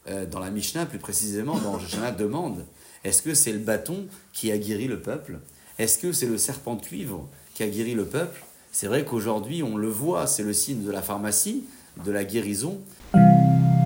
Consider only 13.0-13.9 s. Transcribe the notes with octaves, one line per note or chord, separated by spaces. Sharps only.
C3 E3 G3 F5